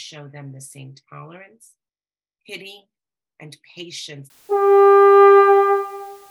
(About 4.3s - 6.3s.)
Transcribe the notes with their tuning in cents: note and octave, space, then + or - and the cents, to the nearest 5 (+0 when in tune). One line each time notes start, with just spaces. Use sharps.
G4 +25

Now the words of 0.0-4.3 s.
show them the same tolerance, pity, and patience